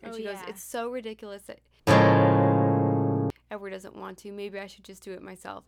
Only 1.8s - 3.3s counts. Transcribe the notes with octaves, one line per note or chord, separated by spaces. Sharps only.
A2 C#3 F3 G#3 A#3